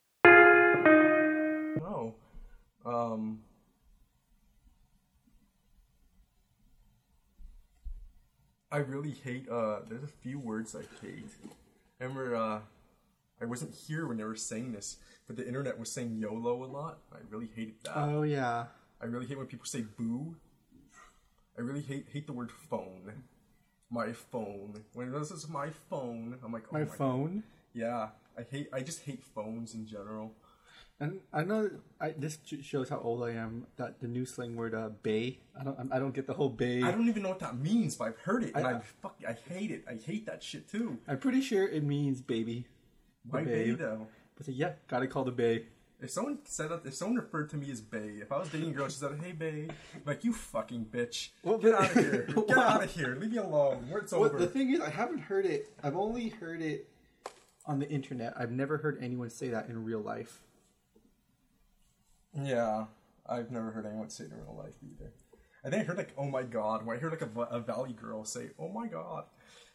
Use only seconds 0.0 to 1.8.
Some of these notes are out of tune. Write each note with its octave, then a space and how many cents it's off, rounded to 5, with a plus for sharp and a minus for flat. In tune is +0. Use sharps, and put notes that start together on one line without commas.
F4 +0 G#4 +0
D#4 +0 D#5 -10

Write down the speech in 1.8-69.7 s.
know. Um, I really hate. Uh, there's a few words I hate. I remember uh, I wasn't here when they were saying this, but the internet was saying YOLO a lot. I really hated that. Oh yeah. I really hate when people say boo. I really hate hate the word phone. My phone. When this is my phone, I'm like, oh My phone. Yeah, I hate. I just hate phones in general. And I know I, this shows how old I am. That the new slang word uh, "bay." I don't. I don't get the whole "bay." I don't even know what that means, but I've heard it, and I, I- fuck, I hate it. I hate that shit too. I'm pretty sure it means baby. Why bae. Bay though? But yeah, gotta call the bay. If someone said that, if someone referred to me as Bay, if I was dating a girl, she said, "Hey Bay," I'm like you fucking bitch, Well, get out of here, get out of here, leave me alone. It's Well, over. the thing is, I haven't heard it. I've only heard it on the internet. I've never heard anyone say that in real life. Yeah, I've never heard anyone say it in real life either. I think I heard like, "Oh my god," when I heard like a, a Valley girl say, "Oh my god,"